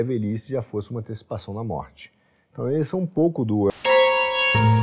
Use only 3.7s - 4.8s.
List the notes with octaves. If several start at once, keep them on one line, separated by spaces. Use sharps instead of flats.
C5 C#5 A#5 B5
A2 A#4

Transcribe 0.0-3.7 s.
velhice já fosse uma antecipação da morte. Então, esse é um pouco do.